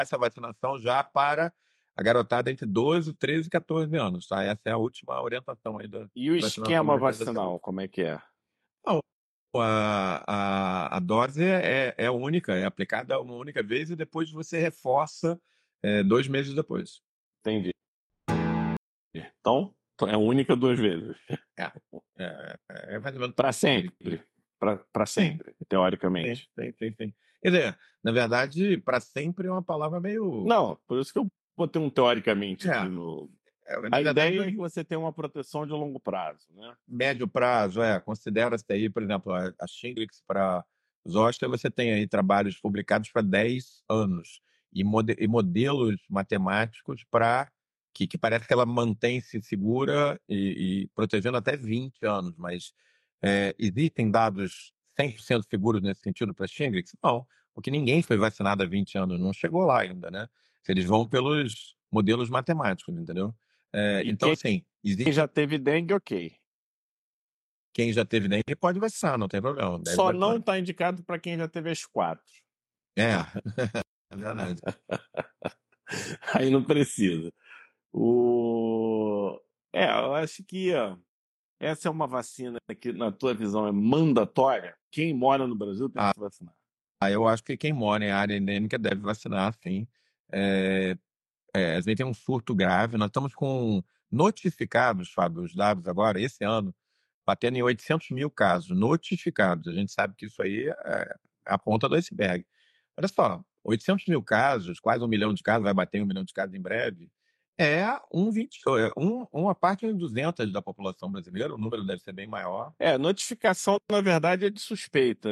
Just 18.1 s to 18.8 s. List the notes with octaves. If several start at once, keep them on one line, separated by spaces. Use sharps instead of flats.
E2 D3 E3 A3 D4 G4